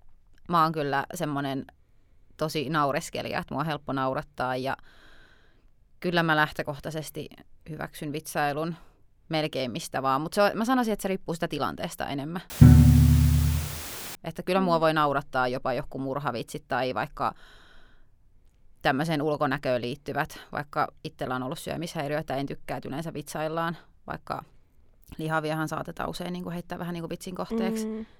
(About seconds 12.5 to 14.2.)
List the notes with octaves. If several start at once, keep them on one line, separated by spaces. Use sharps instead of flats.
D#2 A#2 D3 B3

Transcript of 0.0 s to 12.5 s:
mä oon kyllä semmoinen tosi naureskelija, että mua on helppo naurattaa ja kyllä mä lähtökohtaisesti hyväksyn vitsailun melkein mistä vaan, mutta mä sanoisin, että se riippuu sitä tilanteesta enemmän.